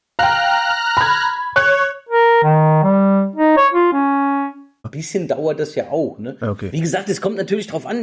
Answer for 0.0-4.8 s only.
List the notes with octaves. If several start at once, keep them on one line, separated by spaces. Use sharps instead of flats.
F5 G5 A#5 F6 F#6
B5 G#6
C#5 F#6
A#4
D#3
G3
D#4
C#5
F4
C#4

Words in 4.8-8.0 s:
Ein bisschen dauert das ja auch. Ne? Ja, okay. Wie gesagt, es kommt natürlich drauf an.